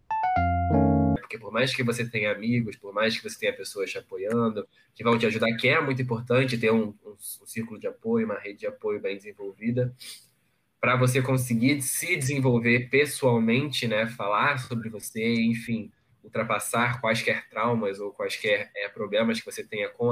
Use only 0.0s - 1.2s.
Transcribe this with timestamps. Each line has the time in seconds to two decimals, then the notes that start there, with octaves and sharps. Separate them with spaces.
0.11 A5
0.23 F#5
0.36 F2 F5
0.70 D#3 A3 C#4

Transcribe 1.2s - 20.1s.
Porque por mais que você tenha amigos, por mais que você tenha pessoas te apoiando, que vão te ajudar, que é muito importante ter um, um, um círculo de apoio, uma rede de apoio bem desenvolvida, para você conseguir se desenvolver pessoalmente, né? Falar sobre você, enfim, ultrapassar quaisquer traumas ou quaisquer é, problemas que você tenha com